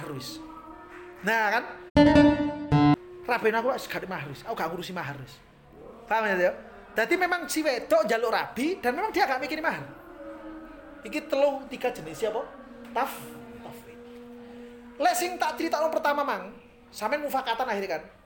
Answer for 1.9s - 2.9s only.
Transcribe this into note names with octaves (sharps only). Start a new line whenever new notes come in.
D4
D#4
D4
D3